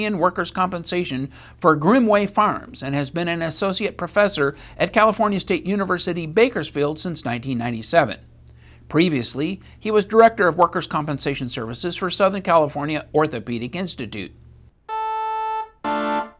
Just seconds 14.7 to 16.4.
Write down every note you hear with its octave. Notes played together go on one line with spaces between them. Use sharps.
A4
A3 D4 F4